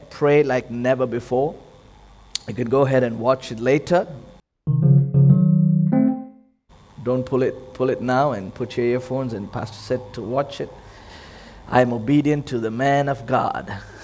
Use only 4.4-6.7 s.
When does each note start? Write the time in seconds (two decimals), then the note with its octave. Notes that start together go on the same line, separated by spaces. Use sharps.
4.67 C3 D#3
4.82 C#3 F3
5.14 C#3 F3
5.29 D#3 F#3
5.92 A3 C4